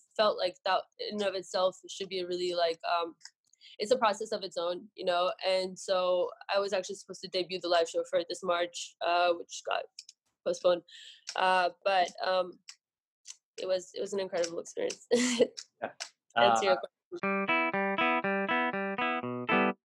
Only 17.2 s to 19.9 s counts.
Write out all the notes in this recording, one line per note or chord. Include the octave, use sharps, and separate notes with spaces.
G3
B3 E4
G3
B3 E4
G3
B3 E4
G3
B3 E4
B2
G3 B3 E4 A4